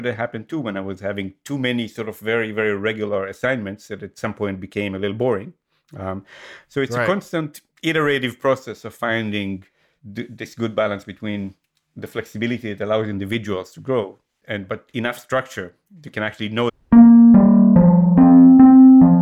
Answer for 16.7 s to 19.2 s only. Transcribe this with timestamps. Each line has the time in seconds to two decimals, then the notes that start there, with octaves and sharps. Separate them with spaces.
16.92 A#3
17.34 G3
17.76 F3
18.17 C4
18.59 C4
19.01 F3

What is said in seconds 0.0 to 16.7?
That happened too when I was having too many sort of very, very regular assignments that at some point became a little boring. Um, so it's right. a constant iterative process of finding th- this good balance between the flexibility that allows individuals to grow and but enough structure you can actually know